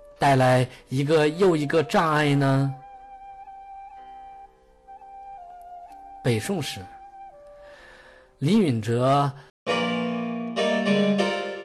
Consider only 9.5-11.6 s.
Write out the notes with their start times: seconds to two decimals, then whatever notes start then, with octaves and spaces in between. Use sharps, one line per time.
9.67 A#1 E3 A#3 A#4 D5 B5
10.56 G3 A3 A#3 D#4 A4
10.86 D3 G3 G#3 D5
11.18 F4 G4 A4 A#4 C5 D5